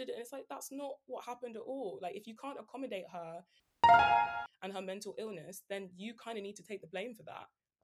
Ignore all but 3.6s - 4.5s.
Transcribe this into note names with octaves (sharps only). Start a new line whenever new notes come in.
A#5
F5
F6
G#5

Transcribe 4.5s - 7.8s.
and her mental illness, then you kind of need to take the blame for that.